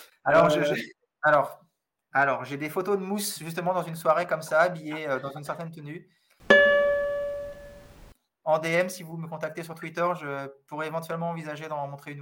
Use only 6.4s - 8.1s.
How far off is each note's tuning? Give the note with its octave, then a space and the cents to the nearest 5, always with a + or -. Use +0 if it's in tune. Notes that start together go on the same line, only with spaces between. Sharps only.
D5 -40